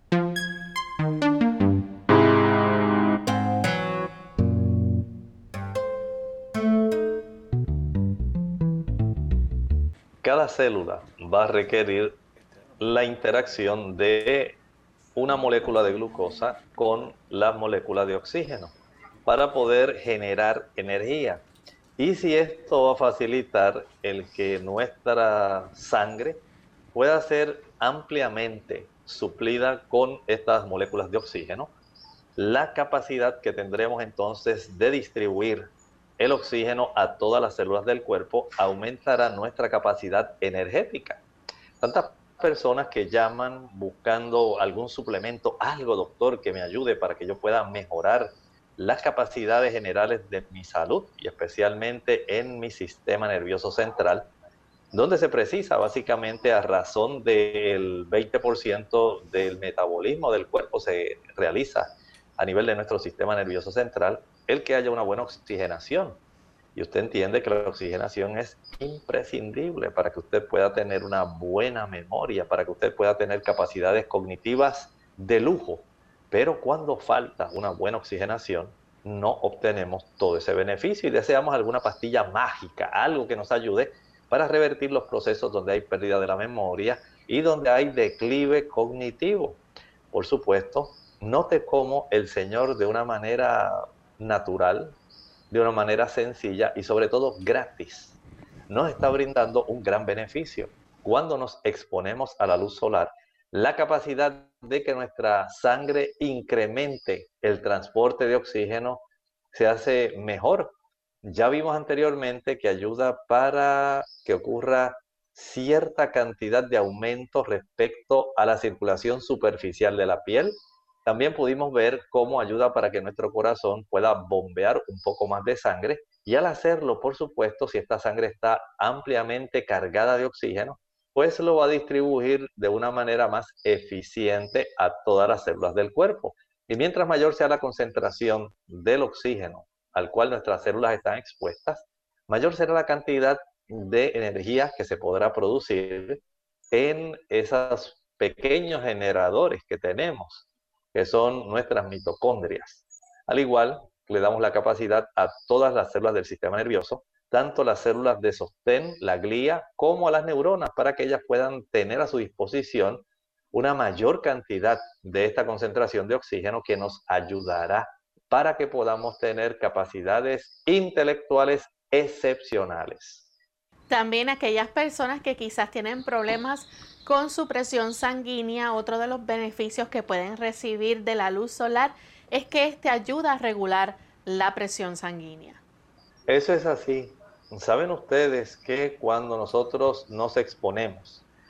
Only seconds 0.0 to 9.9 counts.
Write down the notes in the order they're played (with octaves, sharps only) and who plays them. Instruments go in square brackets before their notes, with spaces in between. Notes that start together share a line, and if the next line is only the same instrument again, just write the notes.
[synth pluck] F3
G#6
C6
D#3
D4
A#3
G2
[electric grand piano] G#2 C3 G#3 D#4 E4
[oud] G#2 C4
E3 F#3
[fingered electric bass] F#2 A#2
[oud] G2
C5
A3
D#4
[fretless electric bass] B2
D2
G2
B1
F3
E3
A1
A2
D2
B1
B1
D2